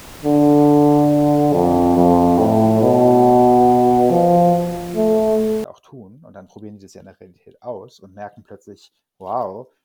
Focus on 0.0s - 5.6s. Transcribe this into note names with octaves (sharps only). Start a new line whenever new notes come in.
D3
F2
F2
A2
B2
F3
A3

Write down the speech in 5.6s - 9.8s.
auch tun. Und dann probieren die das ja in der Realität aus und merken plötzlich, wow,